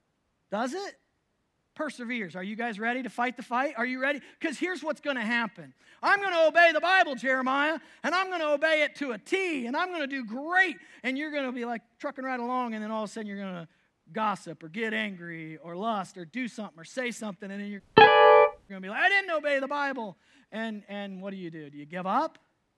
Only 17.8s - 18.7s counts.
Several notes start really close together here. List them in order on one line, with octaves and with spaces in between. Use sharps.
A4 G#5 B4 D5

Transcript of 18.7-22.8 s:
going to be like, I didn't obey the Bible. And, and what do you do? Do you give up?